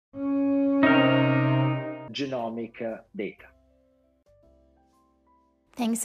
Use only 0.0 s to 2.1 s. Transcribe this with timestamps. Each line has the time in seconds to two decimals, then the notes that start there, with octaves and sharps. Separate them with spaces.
0.16 C#4
0.83 C3 D#4 A#4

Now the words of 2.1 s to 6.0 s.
genomic uh, data. Thanks